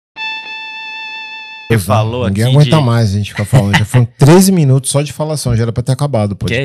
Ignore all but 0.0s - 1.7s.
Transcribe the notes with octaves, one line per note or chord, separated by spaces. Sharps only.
A5
A5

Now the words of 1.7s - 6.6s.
Né? Falou Ninguém aguenta de... mais a gente ficar falando. Já foram 13 minutos só de falação, já era pra ter acabado o podcast.